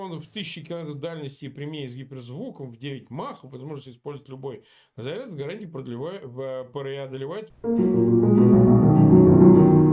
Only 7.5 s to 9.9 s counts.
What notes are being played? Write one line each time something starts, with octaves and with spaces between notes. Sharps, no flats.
A#3
F#3
A#2
A#2
G#3
B2
B1
B1
D#3
F#2
F#3
G1
F#3
D#3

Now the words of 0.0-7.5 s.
он в тысячи километров дальности применяет с гиперзвуком в 9 махов, возможность использовать любой заряд с гарантией преодолевает